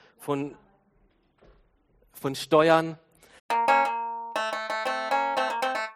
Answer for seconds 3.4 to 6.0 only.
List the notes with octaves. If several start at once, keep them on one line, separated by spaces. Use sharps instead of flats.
A#3
A#3 C#4
A#3
A3
A3
A3
A3 C4
A#3 C#4
A3 C4
A#3
A3 C4
A3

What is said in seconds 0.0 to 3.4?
von von Steuern,